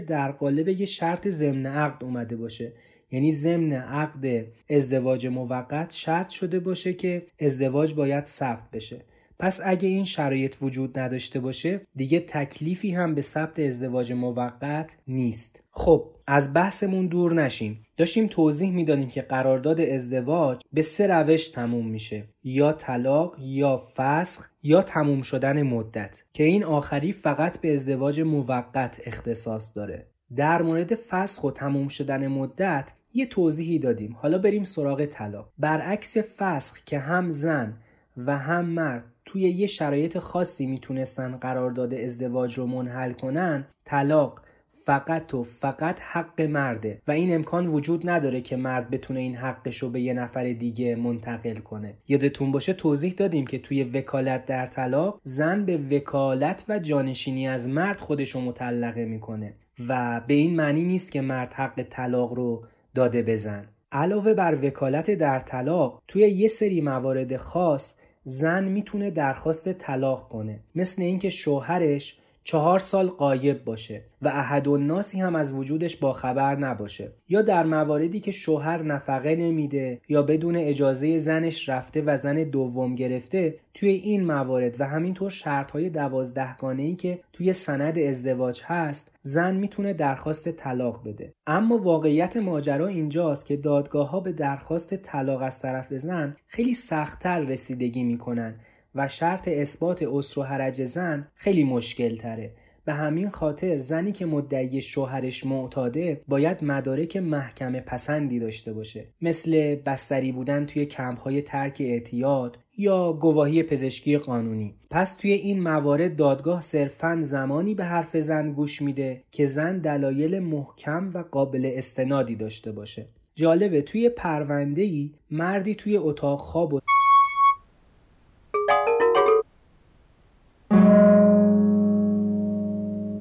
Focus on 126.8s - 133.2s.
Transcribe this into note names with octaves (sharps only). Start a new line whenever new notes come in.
C#6
G#4
D5 F5 F#5 G#5 C6 D#6
A#4 A5
E4 F#4 A#4
F4 G4 G#4 C#5 F#5 C6
G4 A4
G#2 F#3 G#3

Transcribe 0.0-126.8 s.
در قالب یه شرط ضمن عقد اومده باشه. یعنی ضمن عقد ازدواج موقت شرط شده باشه که ازدواج باید ثبت بشه. پس اگه این شرایط وجود نداشته باشه دیگه تکلیفی هم به ثبت ازدواج موقت نیست. خب از بحثمون دور نشیم. داشتیم توضیح می‌دادیم که قرارداد ازدواج به سه روش تموم میشه. یا طلاق یا فسخ یا تموم شدن مدت. که این آخری فقط به ازدواج موقت اختصاص داره. در مورد فسخ و تموم شدن مدت یه توضیحی دادیم. حالا بریم سراغ طلاق. برعکس فسخ که هم زن و هم مرد توی یه شرایط خاصی می‌تونستن قرارداد ازدواج رو منحل کنن طلاق فقط و فقط حق مرده و این امکان وجود نداره که مرد بتونه این حقش رو به یه نفر دیگه منتقل کنه. یادتون باشه توضیح دادیم که توی وکالت در طلاق زن به وکالت و جانشینی از مرد خودش رو مطلقه می‌کنه و به این معنی نیست که مرد حق طلاق رو داده بزن. علاوه بر وکالت در طلاق توی یه سری موارد خاص زن می‌تونه درخواست طلاق کنه. مثل اینکه شوهرش چهار سال قایب باشه و احد و ناسی هم از وجودش با خبر نباشه. یا در مواردی که شوهر نفقه نمیده یا بدون اجازه زنش رفته و زن دوم گرفته توی این موارد و همینطور شرطهای دوازدهگانه ای که توی سند ازدواج هست زن می‌تونه درخواست طلاق بده. اما واقعیت ماجرا اینجاست که دادگاه ها به درخواست طلاق از طرف زن خیلی سختتر رسیدگی می‌کنن و شرط اثبات اسر و حرج زن خیلی مشکل تره به همین خاطر زنی که مدعی شوهرش معتاده باید مدارک محکمه پسندی داشته باشه. مثل بستری بودن توی کمپ های ترک اعتیاد یا گواهی پزشکی قانونی. پس توی این موارد دادگاه صرفا زمانی به حرف زن گوش میده که زن دلایل محکم و قابل استنادی داشته باشه. جالبه توی پرونده ای مردی توی اتاق خواب و